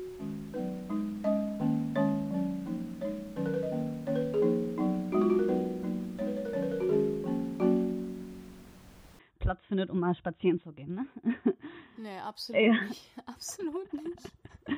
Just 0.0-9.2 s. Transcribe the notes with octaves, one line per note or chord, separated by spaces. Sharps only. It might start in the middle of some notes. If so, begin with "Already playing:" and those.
Already playing: F#4
D#3 G#3 C#4
F#3 B3 D#4 B4
G#3 D#4
G#3 C#4 D#5
D#3 A#3 C#4
D#3 G#3 C#4 C#5
F#3 C#4
F3 A#3 D#4
G#3 D#4 C#5
D#3 F#3 C#4 B4
A#4
B4
D#5
D#3 A#3 C#4
D#3 A#3 C#4 C#5
B4
G#4
F3 A#3 D#4
F#3 B3 D#4
G#3 B3 D#4 F#4
F4
F#4
A#4
F#3 B3 D#4 B4
F#3 A#3 D#4
G#3 B3 D#4 C#5
B4
C#5
A#4
D#3 F#3 C#4 C#5
B4
A#4
F#4
D#3 G#3 C#4 G#4
F3 A#3 C#4
F#3 A#3 C#4 F#4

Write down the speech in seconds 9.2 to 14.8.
Platz findet, um mal spazieren zu gehen, ne? Nee, absolut Ja. nicht. Absolut nicht.